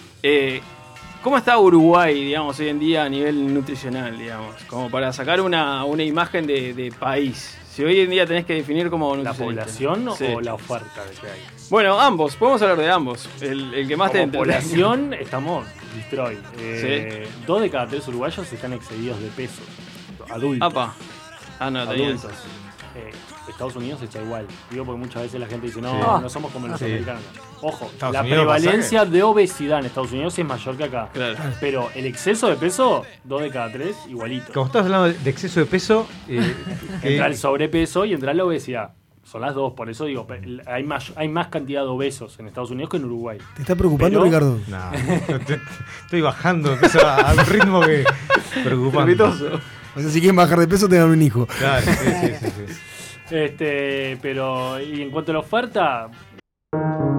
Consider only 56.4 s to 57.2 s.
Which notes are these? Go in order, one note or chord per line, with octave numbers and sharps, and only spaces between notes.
D#3
C#3